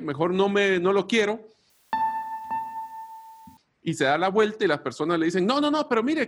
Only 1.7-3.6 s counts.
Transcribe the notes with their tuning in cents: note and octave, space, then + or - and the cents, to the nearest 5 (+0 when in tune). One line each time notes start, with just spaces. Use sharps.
A5 +15
A5 +25